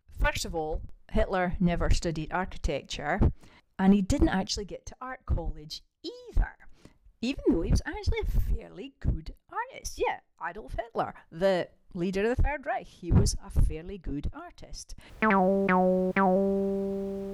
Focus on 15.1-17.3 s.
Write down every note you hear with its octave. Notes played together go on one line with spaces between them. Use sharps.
A3
G3
F#3
G3
F#3
G3
F#3
G3